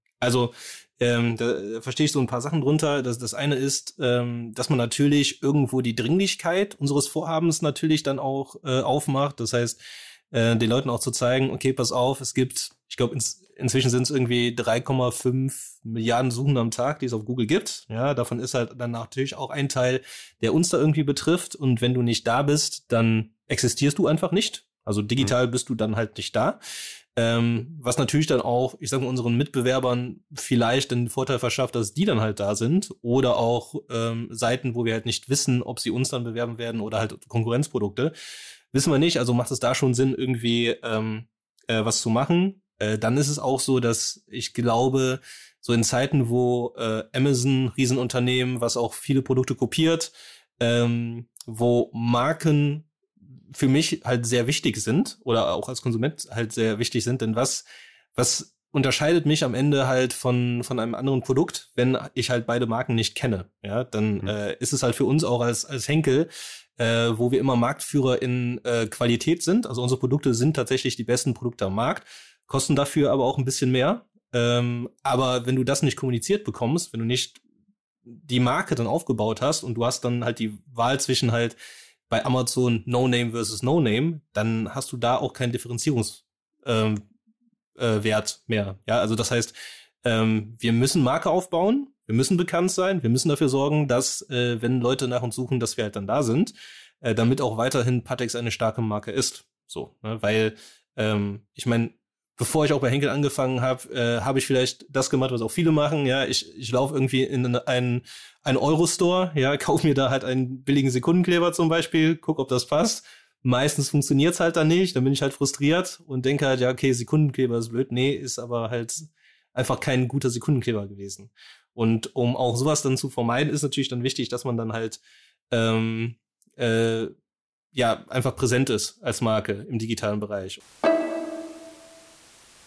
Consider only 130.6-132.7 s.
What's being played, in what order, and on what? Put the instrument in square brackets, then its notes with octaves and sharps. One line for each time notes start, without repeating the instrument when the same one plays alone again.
[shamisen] D#4 E4 E5